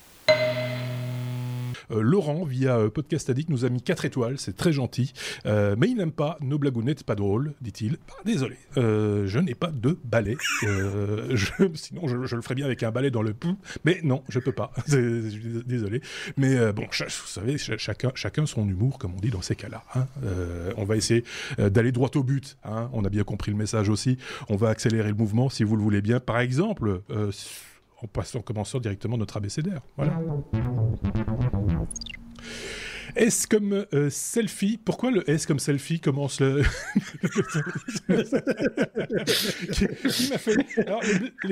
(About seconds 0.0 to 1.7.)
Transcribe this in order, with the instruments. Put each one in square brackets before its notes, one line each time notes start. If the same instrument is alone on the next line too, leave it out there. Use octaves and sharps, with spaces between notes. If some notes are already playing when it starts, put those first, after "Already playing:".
[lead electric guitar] B2 E5 [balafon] D#5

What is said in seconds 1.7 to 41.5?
Laurent, via Podcast Addict, nous a mis 4 étoiles, c'est très gentil. Euh, mais il n'aime pas nos blagounettes pas drôles, dit-il. Bah, désolé, euh, je n'ai pas de balai. Euh, sinon, je, le ferais bien avec un balai dans le pou, mais non, je peux pas. désolé. Mais bon, vous savez, chacun, chacun son humour, comme on dit dans ces cas-là. Hein. on va essayer d'aller droit au but. Hein. On a bien compris le message aussi. On va accélérer le mouvement, si vous le voulez bien. Par exemple, en passant, en commençant directement notre abécédaire. Voilà. S comme euh, selfie. Pourquoi le S comme selfie commence le. Qui m'a fait. Alors,